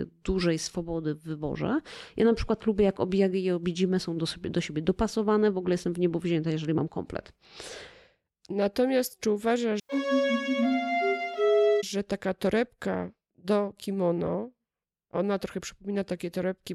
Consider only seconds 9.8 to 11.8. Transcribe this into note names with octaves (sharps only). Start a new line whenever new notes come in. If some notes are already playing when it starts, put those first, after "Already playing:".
C#4 C#5
C4
A#3
C4
A#3
C4 F5
G4
G#4 E5